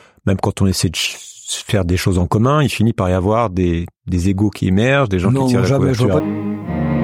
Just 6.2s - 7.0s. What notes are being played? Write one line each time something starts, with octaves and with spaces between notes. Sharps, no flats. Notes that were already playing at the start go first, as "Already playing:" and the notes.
Already playing: G#2 D#3 G#3
D#2 D3 F3